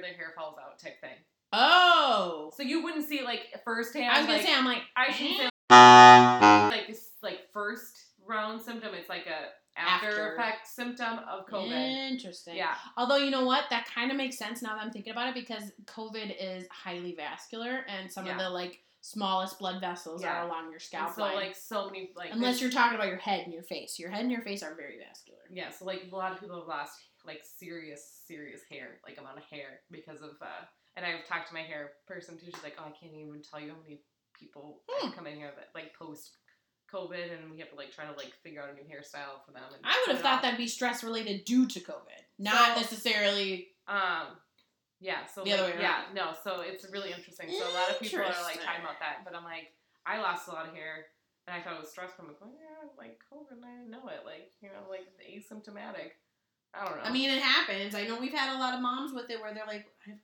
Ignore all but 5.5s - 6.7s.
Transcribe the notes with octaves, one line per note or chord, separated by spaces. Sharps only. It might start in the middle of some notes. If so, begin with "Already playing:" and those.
B2
G#2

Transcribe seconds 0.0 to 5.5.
their hair falls out, type thing. Oh. So you wouldn't see it, like firsthand. I was gonna like, say, I'm like, I shouldn't say eh?